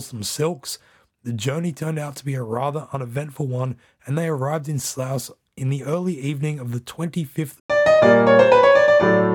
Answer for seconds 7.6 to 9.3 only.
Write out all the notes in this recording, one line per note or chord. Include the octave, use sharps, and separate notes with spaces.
D5
D#5
A#2 G3 A#3 D5
C#5
C5
B4
C#5
D5
D5
A2 F#3 A3 D5